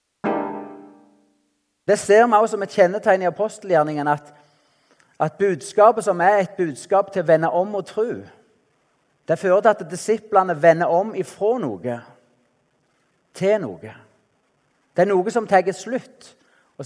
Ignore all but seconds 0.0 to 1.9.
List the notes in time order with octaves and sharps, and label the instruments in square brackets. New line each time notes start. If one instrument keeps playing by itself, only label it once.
[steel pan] G#3 A#3 D4 E4 G4